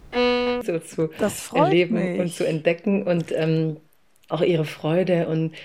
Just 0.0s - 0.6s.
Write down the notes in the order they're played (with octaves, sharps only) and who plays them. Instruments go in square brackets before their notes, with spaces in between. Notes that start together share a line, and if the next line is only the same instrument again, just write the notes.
[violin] B3